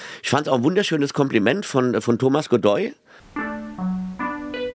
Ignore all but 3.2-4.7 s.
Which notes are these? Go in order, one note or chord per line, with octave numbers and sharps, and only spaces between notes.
A3 D4
F#3
B3 D4
B4